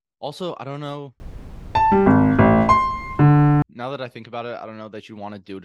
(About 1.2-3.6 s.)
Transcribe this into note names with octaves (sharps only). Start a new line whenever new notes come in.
A5
G3
G#1
A1
C6
D3